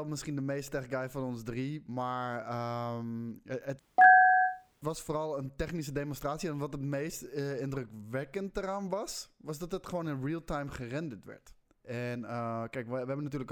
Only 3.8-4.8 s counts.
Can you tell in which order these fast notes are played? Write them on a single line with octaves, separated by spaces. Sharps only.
F#5 G#6 G6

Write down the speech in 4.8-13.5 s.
was vooral een technische demonstratie. En wat het meest uh, indrukwekkend eraan was, was dat het gewoon in real-time gerenderd werd. En uh, kijk, we, we, hebben natuurlijk